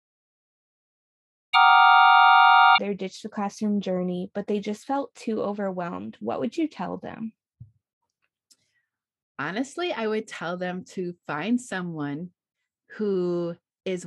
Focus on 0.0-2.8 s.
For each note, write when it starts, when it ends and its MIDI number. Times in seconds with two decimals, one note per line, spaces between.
1.54 2.75 78
1.54 2.75 79
1.54 2.75 82
1.54 2.75 86
1.54 2.75 87
1.54 2.75 89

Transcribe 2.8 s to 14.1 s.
their Ditch the Classroom journey, but they just felt too overwhelmed, what would you tell them? Honestly, I would tell them to find someone who is